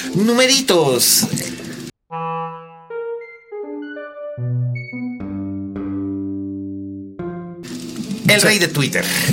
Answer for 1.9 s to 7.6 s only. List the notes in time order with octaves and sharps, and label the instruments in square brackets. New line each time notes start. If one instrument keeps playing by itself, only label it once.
[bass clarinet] E3
[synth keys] A#4
C7
G#4
D4
F#6
D5
B2
C#7
B3
[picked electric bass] G2
G2
F3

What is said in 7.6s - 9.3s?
El rey de Twitter.